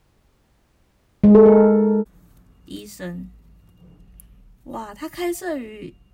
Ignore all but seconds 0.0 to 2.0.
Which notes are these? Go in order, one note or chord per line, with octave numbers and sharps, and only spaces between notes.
G#3
A4
A#4